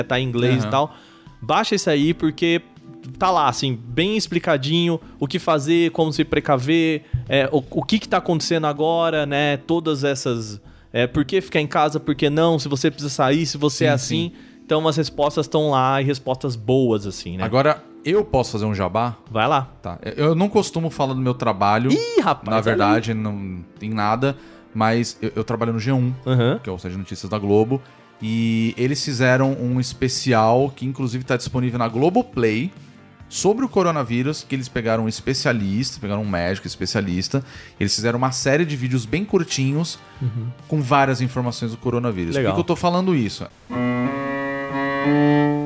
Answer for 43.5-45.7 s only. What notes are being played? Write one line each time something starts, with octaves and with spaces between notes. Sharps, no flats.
B2
C#3
C#3
D3